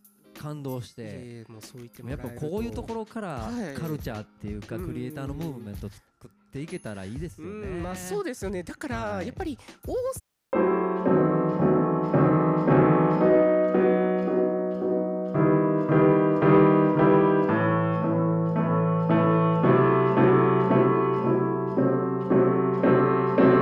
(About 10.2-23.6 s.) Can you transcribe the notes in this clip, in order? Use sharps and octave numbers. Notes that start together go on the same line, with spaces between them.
F#3 A3 E4 G4 C5
E2 D#3 F#3 A3 C4
E2 D#3 F#3 A3 C4
E2 D#3 F#3 A3 C4
E2 D#3 F#3 A3 C4
F#3 B3 D#4
F#3 B3 D#4
F#3 B3 D#4
F#3 B3 D#4
D#3 G3 B3 E4 G4
D#3 G3 B3 E4 G4
D#3 G3 B3 E4 G4
D#3 G3 B3 E4 G4
A2 E3 A3
A2 E3 A3
A2 E3 A3
A2 E3 A3
C3 F#3 A3 E4
C3 F#3 A3 E4
C3 F#3 A3 E4
C3 F#3 A3 E4
C3 F#3 A3 C4
C3 F#3 A3 C4
C3 F#3 A3 C4
C3 F#3 A3 C4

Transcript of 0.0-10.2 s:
感動して。えーもうそう言ってもやっぱこういうところからはいカルチャーっていうかうんクリエイターのムーブメント作っていけたらいいですよね。うんまあそうですよねだからはいやっぱり大